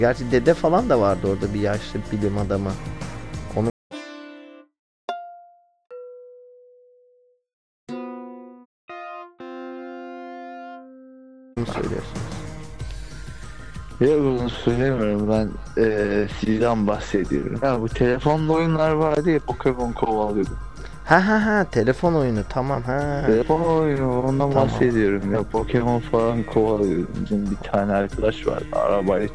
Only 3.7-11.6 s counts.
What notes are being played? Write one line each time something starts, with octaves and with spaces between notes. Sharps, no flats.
C4 D4 E4
F5
B4
B3 F4 F#4 C5
F4 D#5
C4 F4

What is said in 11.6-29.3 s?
mu söylüyorsunuz? Ya bunu söylemiyorum ben eee sizden bahsediyorum. Ya bu telefonlu oyunlar vardı ya Pokemon kovalıyordu. Ha ha ha telefon oyunu tamam ha. Telefon oyunu ondan Tamam. bahsediyorum ya Pokemon falan kovalıyordu. Bizim bir tane arkadaş vardı arabayla